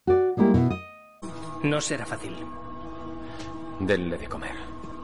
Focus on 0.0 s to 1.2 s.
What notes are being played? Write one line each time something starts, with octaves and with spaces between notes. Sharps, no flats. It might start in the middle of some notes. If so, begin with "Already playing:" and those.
F#4 D5
G3 G#3 A#3 E4 G4
B2 E4
D#5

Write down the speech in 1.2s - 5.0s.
No será fácil. Denle de comer.